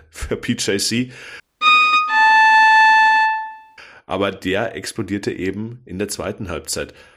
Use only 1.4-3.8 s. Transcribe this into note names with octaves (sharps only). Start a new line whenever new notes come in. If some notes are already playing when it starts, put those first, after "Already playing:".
D#6
A5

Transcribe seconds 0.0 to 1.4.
für PJC,